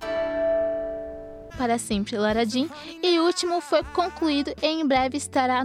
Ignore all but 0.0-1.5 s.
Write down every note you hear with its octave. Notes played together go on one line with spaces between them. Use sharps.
G3 A3 D4 E4 A4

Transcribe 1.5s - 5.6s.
Para Sempre Lara Jean, e o último foi concluído e em breve estará